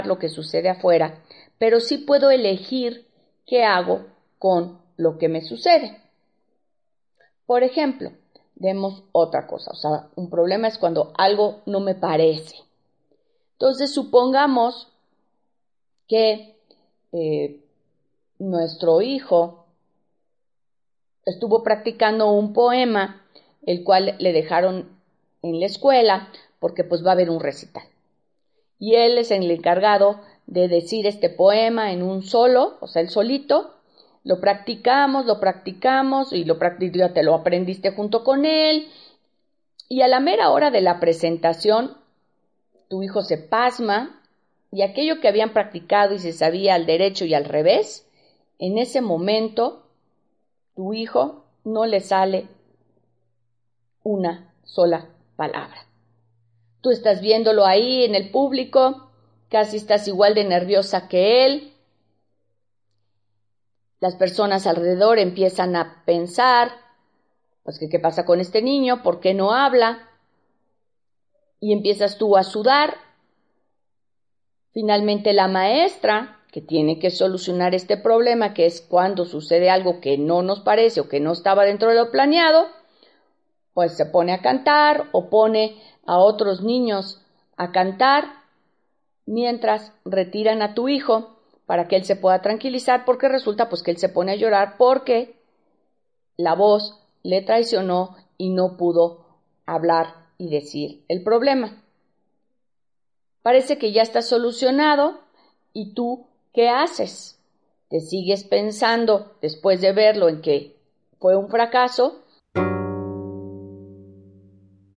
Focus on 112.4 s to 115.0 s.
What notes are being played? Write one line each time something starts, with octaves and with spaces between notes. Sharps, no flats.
G2 F#3 A#4